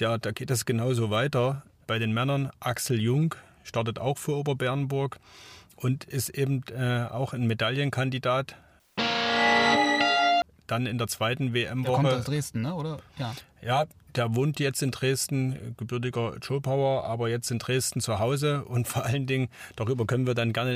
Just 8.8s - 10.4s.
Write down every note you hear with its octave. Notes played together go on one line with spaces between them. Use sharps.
A#3 C#5
D4 G#4 B6
F5